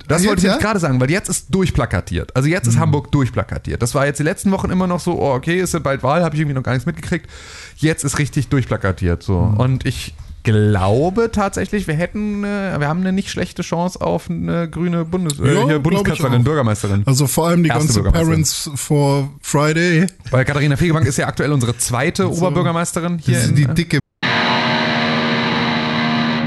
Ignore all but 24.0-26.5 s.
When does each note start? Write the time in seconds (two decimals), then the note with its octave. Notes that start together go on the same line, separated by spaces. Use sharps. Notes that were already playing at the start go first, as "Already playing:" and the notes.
24.24 D#2 B2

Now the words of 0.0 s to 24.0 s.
Das Jetzt, wollte ich ja? gerade sagen, weil jetzt ist durchplakatiert. Also jetzt ist Hamburg durchplakatiert. Das war jetzt die letzten Wochen immer noch so, oh, okay, ist ja bald Wahl, habe ich irgendwie noch gar nichts mitgekriegt. Jetzt ist richtig durchplakatiert so. Und ich glaube tatsächlich, wir hätten, wir haben eine nicht schlechte Chance auf eine grüne Bundes Ja, äh, ich Bundeskanzlerin. Bürgermeisterin. Also vor allem die Erste ganze. Parents for Friday. Weil Katharina Fegebank ist ja aktuell unsere zweite Oberbürgermeisterin hier Das ist die äh, Dicke